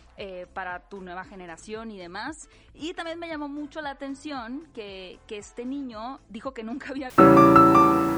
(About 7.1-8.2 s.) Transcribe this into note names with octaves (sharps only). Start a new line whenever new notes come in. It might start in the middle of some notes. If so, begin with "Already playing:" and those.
E2 C#3 E3 G3 C#4 E6
D6
E6
D6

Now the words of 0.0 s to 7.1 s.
Eh, para tu nueva generación y demás. Y también me llamó mucho la atención que, que este niño dijo que nunca había